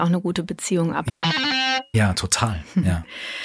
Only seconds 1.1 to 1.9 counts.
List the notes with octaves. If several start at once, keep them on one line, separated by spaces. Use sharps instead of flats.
E3
D#4
C4
D4
C4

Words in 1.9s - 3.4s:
Ja, total. Ja.